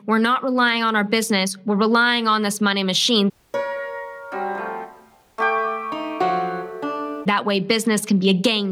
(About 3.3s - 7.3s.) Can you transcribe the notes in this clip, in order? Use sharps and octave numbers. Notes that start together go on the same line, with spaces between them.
A#4 C#5
G3 C4 F#4
F3 A3
A3 G4 G5
D#4
F3 F#3 F#4
D4